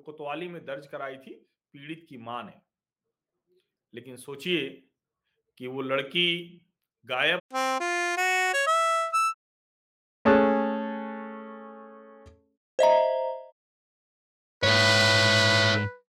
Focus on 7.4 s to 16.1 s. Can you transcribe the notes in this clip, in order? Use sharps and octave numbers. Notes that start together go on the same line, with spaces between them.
C4
F4
F#4
C#5
E5
E6
A3 C#4 G#4 A5 F#6
C5 D#5 E5 A#5
G#2 A4 B4 C#5